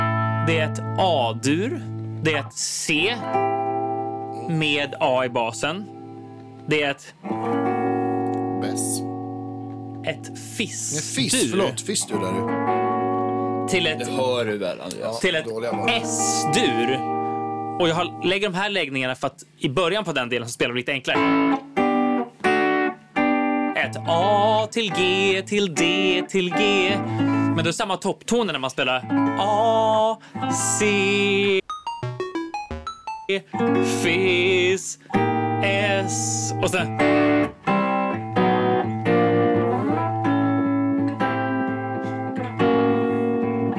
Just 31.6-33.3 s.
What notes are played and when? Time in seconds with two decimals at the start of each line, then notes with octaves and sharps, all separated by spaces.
31.70 D#6
31.87 A#5
32.03 B2
32.20 F#4
32.35 E4
32.54 G#5
32.71 D#2
32.87 E6
33.07 A5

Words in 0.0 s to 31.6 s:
det är ett A-dur, det är ett C med A i basen. Det är ett, Bäst. Ett Nej, fiss-dur Fiss, förlåt. Fiss du där du. till ett Det hör du väl, Andreas? till ett dåliga val. S-dur. Och jag har, lägger de här läggningarna för att i början på den delen så spelar vi lite enklare. Ett A till G till D till G. Men det är samma topptoner när man spelar A, C,